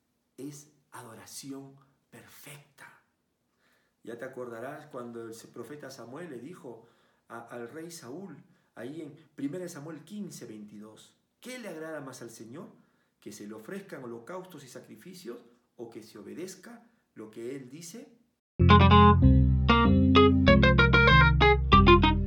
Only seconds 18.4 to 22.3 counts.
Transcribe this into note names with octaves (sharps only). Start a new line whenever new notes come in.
F2 C3 F3
G#3
G3
G#3
C#2 C3 G3 C4
A#3
F2 C#3 G3 C4
G#4
C2 C3 F3 G#3 C#5
C5
A#4
A#4
C2 C3 D#3 C5
A#4
G#4
G1 F2 C3 G3 G4
F4
D#4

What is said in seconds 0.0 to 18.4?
es adoración perfecta. Ya te acordarás cuando el profeta Samuel le dijo al rey Saúl, ahí en 1 Samuel 15, 22, ¿qué le agrada más al Señor? ¿Que se le ofrezcan holocaustos y sacrificios o que se obedezca lo que Él dice?